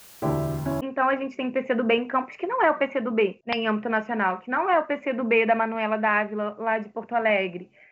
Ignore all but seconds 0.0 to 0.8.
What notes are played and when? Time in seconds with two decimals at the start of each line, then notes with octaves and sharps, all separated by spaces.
0.22 E1 D2 D3 E4 G4
0.66 C#4 E4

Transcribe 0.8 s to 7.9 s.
Então, a gente tem o PCdoB em Campos, que não é o PCdoB, nem em âmbito nacional, que não é o PCdoB da Manuela Dávila, lá de Porto Alegre.